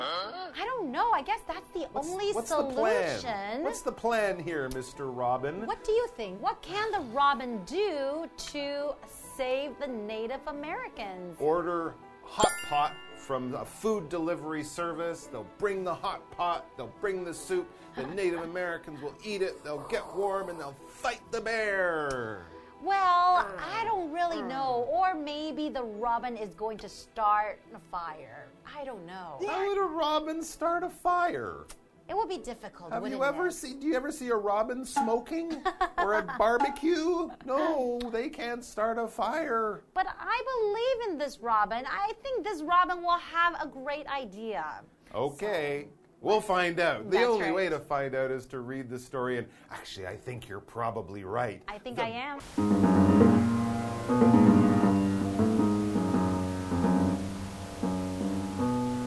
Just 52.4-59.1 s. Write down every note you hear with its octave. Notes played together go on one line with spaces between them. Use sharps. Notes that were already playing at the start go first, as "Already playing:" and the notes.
G#2
G2
F#2
G2
G#2
A#2
B2
A#2
G#2
G2
G2
G2
A2
G#2
F#2
F#2
F2
F#2
G2
F#2
G2
B2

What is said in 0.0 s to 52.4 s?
I don't know. I guess that's the only What's solution. the plan? What's the plan here, Mr. Robin? What do you think? What can the robin do to save the Native Americans? Order hot pot from a food delivery service. They'll bring the hot pot, they'll bring the soup. The Native Americans will eat it, they'll get warm, and they'll fight the bear. Well, I don't really know. Or maybe the robin is going to start a fire. I don't know. How would a robin start a fire? It would be difficult. Have you ever it? seen? Do you ever see a robin smoking or a barbecue? No, they can't start a fire. But I believe in this robin. I think this robin will have a great idea. Okay. We'll find out. The That's only right. way to find out is to read the story. And actually, I think you're probably right. I think the I am.